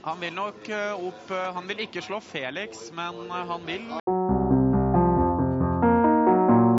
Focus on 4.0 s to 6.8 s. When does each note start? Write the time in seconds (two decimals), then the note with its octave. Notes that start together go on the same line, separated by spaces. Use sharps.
4.07 F#3
4.29 C2
4.50 C3
4.73 C2
4.94 F3
5.17 F2
5.38 C3
5.60 F2
5.82 A#3
6.04 D#4
6.27 F#3
6.48 A#2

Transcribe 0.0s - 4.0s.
Han vil nok eh, opp eh, Han vil ikke slå Felix, men eh, han vil